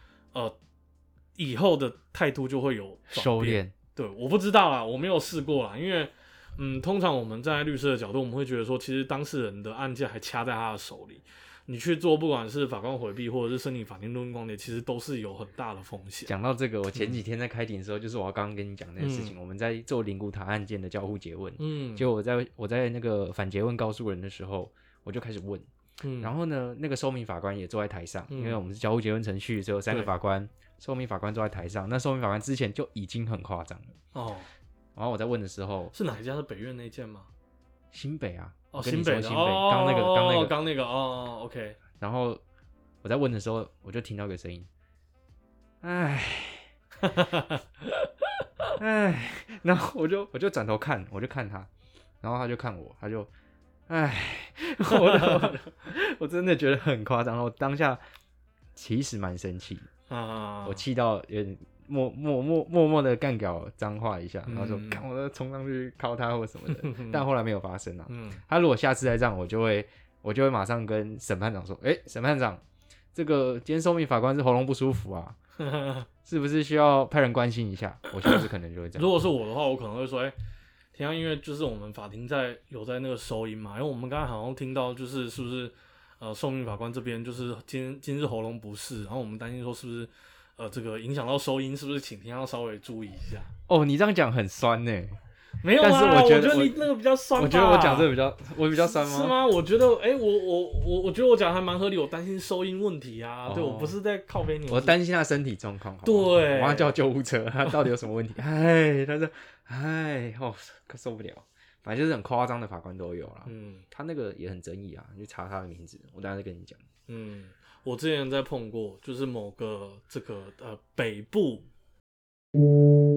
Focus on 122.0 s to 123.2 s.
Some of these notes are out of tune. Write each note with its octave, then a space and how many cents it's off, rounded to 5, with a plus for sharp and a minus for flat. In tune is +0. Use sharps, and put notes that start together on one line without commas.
D3 -15